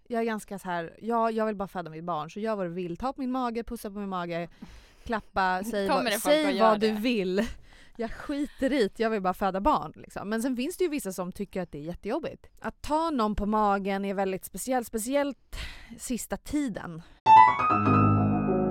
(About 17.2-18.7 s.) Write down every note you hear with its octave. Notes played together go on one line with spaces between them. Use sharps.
A5
B5
C#6
D#6
G#2 E6
G#1 D#6
E6
G#1
G#2
G#2
F#3